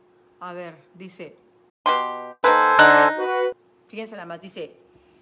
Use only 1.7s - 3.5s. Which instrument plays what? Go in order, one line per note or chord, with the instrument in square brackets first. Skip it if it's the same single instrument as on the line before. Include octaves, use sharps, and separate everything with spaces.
[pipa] B2 G4 C6
[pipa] D#3 A#3 B4 [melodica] A4 C5 G#5
[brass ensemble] D3 [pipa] D#4 [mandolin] F#6
[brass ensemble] F#4 B4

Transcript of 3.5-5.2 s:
fíjense nada más, dice,